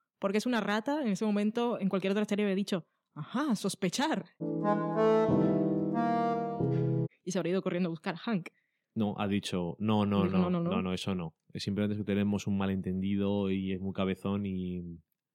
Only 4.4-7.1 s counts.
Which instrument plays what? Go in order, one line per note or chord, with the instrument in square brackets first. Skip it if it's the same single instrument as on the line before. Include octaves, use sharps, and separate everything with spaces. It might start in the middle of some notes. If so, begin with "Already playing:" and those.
Already playing: [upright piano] E3 A3 D4
[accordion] G#3
A3
[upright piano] D#3 G3 B3 E4
[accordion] A#3
[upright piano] C3 E3 G#3